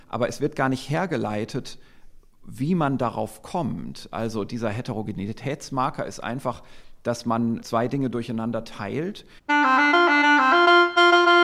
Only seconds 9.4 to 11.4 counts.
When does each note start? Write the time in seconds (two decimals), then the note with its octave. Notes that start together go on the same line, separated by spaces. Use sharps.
9.49 D4
9.64 C4
9.78 D4
9.93 F4
10.08 D4
10.23 D4
10.38 C4
10.52 F4
10.67 F4
10.96 F4
11.12 F4
11.26 F4